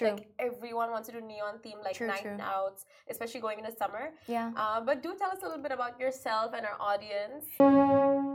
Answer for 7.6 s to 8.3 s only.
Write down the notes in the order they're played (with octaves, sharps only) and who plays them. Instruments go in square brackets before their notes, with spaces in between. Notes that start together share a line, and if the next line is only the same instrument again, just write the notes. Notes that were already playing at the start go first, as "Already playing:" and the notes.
Already playing: [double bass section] C#4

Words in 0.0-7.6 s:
True. Like everyone wants to do neon theme, like True, night true. outs, especially going into summer. yeah. Uh, but do tell us a little bit about yourself and our audience.